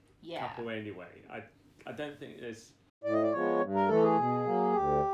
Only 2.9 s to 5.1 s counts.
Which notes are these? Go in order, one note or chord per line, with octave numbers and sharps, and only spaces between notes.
A2 D5
D#5
D5
F3 G#3 B3 C#5
G2
A#4
E3 A3 A4
G#4
B2
F#3 A#3
D2 G4